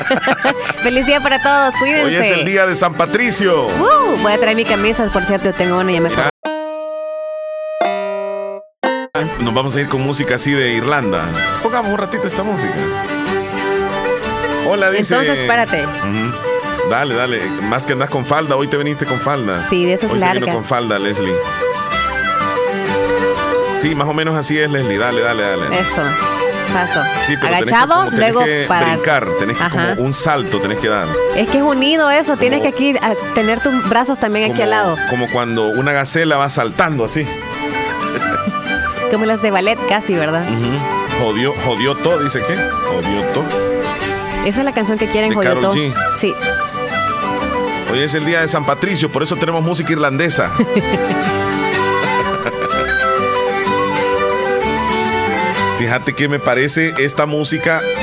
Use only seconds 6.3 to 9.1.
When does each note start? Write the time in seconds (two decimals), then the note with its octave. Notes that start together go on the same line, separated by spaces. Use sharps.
6.45 D#4 D#5
7.81 G3 F5
8.83 C4 A#4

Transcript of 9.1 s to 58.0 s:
acordé. nos vamos a ir con música así de Irlanda. Pongamos un ratito esta música. Hola, dice. Entonces, espérate. Dale, dale. Más que andas con falda, hoy te viniste con falda. Sí, de esas hoy se vino largas. con falda, Leslie. Sí, más o menos así es, Leslie. Dale, dale, dale. Eso. Paso. Sí, pero tenés que Agachado, tenés luego que parar. brincar, tenés que Ajá. como un salto, tenés que dar. Es que es unido eso, tienes que aquí a tener tus brazos también aquí Como- al lado. Como cuando una gacela va saltando así. Como las de ballet casi, ¿verdad? Ujú. Jodió, jodió todo, dice que. Jodió todo. Esa es la canción que quieren De G. Sí. Hoy es el día de San Patricio, por eso tenemos música irlandesa. Fíjate que me parece esta música